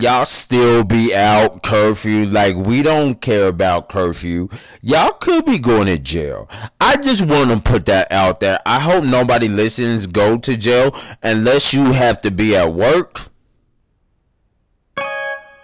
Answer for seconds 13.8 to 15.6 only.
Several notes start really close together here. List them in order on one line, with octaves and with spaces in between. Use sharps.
C#5 G#5 D#5